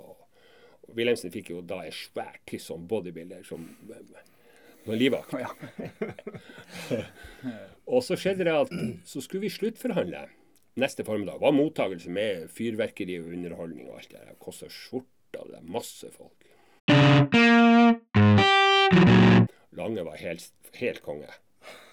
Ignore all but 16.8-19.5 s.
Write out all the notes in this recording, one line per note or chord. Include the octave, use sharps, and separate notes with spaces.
C#3 D4
A#3
G#2
G4
E3 F#3
A#2 F#3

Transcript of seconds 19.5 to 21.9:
Lange var helt, helt konge.